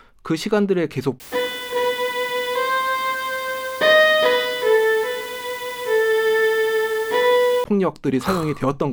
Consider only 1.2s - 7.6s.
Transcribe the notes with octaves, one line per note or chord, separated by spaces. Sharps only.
B4
B4
C5
D#5
B4
A4
B4
A4
B4